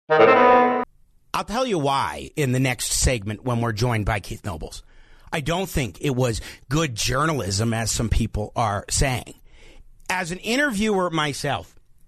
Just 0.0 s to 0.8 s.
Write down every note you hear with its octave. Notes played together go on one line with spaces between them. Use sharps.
D#3
A2
C4
B3